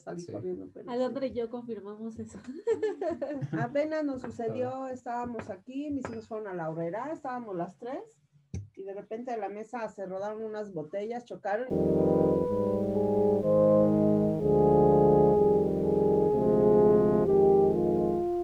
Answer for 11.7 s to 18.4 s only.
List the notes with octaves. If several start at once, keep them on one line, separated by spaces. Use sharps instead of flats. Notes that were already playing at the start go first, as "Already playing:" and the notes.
Already playing: F2 D#3 G3
B4
G#2 G3
G#4
G#2 D#3 G#3 C5
D2 D3 F3 G#3 G#4
F2 D#3 G3
G#4
D2 C3 F3 G#3
F2 D#3 G#3 G4
F4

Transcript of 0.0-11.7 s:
salir Sí. corriendo. pero sí. Alondra y yo confirmamos eso. Apenas nos sucedió, estábamos aquí, mis hijos fueron a la horrera, estábamos las tres y de repente de la mesa se rodaron unas botellas, chocaron